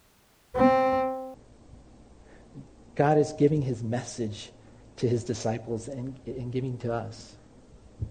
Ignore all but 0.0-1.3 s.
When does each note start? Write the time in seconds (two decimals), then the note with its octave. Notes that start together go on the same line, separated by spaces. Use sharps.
0.56 C4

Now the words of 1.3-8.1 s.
God is giving his message to his disciples and, and giving to us